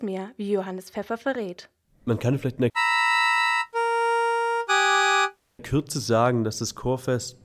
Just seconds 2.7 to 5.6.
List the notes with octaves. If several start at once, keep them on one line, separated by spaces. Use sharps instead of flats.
A#5 B5 E6
A#4
G4 G#5 D6 D#6 F#6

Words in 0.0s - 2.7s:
mehr, wie Johannes Pfeffer verrät. Man kann vielleicht in der